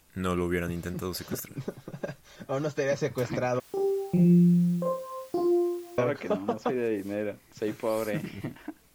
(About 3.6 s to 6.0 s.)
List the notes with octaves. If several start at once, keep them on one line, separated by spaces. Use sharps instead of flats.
G4
F3
C5
F4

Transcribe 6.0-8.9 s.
Claro que no, no soy de dinero, soy pobre.